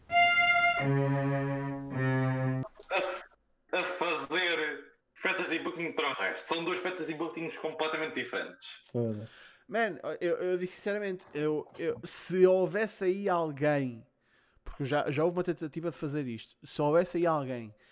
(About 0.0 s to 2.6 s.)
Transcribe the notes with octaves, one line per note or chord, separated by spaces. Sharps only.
F5
C#3
C3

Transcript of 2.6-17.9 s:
A, a fazer fantasy booking para o resto. São dois fantasy bookings completamente diferentes. Foda. Man, eu, eu digo sinceramente, eu, eu- se houvesse aí alguém, porque já, já houve uma tentativa de fazer isto, se houvesse aí alguém